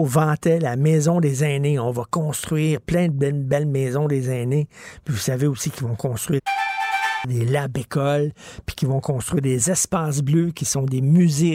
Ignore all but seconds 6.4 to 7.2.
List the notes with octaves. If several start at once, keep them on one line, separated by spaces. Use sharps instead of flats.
G5
A5
G5
A5
G5
A5